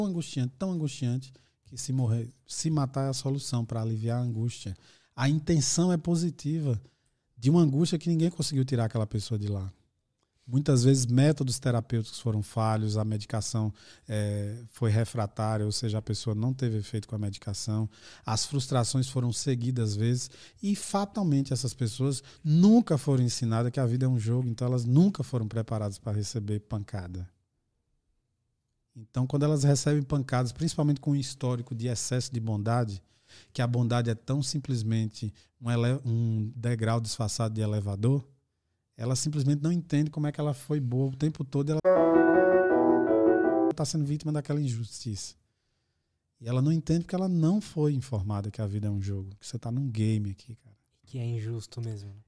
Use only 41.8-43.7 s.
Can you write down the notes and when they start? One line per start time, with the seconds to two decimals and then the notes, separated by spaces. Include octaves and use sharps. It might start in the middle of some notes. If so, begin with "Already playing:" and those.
41.85 F#3
41.95 E3 E4
42.14 F#4
42.27 E3
42.34 F#3 F#4
42.52 F#4
42.69 B2 E4 G4
42.88 F#4
43.07 A2 E4
43.26 F#4
43.43 C3 E4 G4